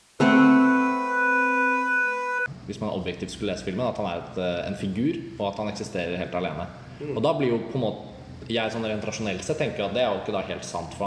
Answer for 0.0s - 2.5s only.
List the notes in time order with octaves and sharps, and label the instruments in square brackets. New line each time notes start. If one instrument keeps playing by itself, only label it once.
[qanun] A3 C4 F#5 [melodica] B4